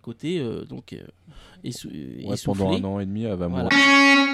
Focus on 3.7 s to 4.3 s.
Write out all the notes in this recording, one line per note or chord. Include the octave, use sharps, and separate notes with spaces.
C#4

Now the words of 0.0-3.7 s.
côté euh, donc euh, essou- Ouais, essoufflé. pendant un an et demi, elle va Voilà,